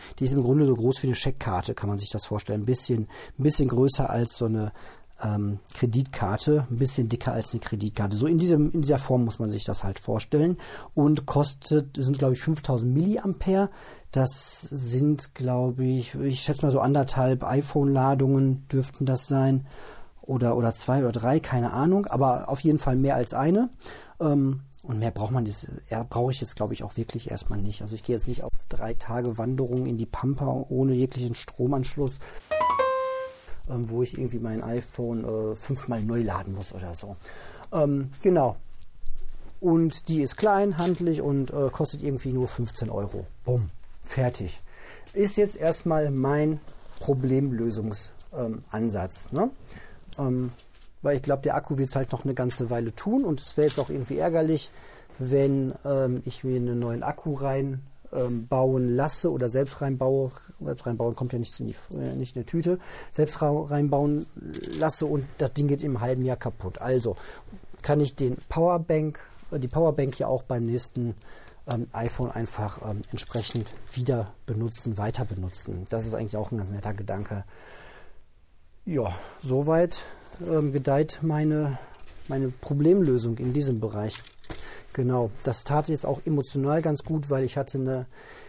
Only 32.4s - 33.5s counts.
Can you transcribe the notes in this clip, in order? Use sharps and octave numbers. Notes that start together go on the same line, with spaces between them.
D#5
B5
C#6
C5